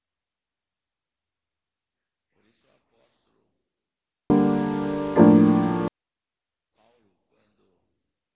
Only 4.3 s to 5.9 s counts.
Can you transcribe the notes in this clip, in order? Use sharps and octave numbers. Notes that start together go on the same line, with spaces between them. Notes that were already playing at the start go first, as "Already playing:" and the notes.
Already playing: D3 G3 A#3 D4
A2 F3 A#3 D4